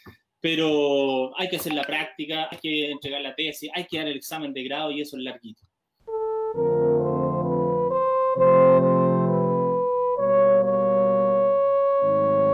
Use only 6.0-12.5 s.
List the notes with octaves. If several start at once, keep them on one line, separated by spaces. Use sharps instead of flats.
A4
F2 D3 F3 A3 C4 A#4
C5
B4
C5
C3 F3 A3 C4 C5
C5
B4
B2 G3 A#3 C#5
C#5
G#2 D#3 F#3 A3 C4